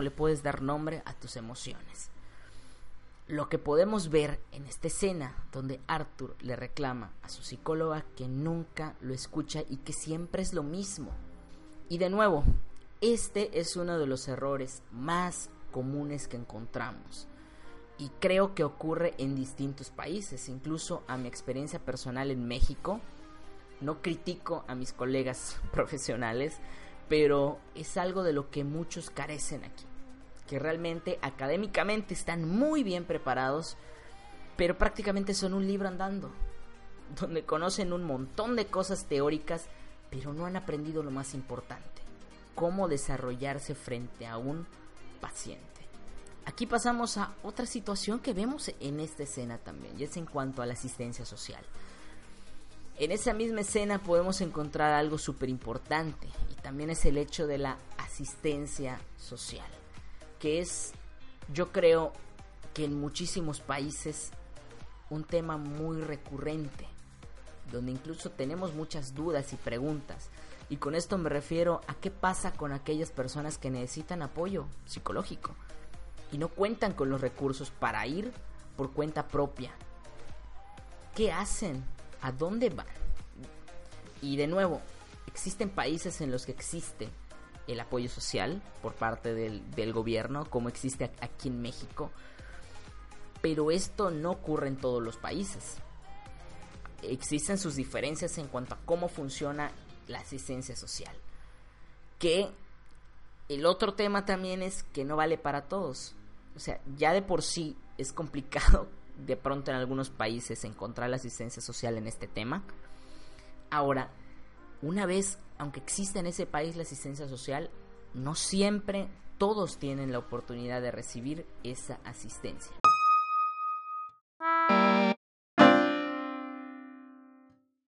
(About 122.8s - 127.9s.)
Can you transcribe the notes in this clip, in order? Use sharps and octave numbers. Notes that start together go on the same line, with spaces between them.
D#6
E4
G3 A#3 D5
C4 D4 F4